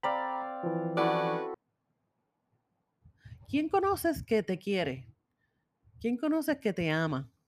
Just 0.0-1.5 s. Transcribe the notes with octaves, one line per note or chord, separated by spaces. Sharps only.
C4 D5 F5 G5 A#5 B5
E3 F3
C#4 E4 F#4 A4 B4 D5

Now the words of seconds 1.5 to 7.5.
¿Quién conoces que te quiere? ¿Quién conoces que te ama?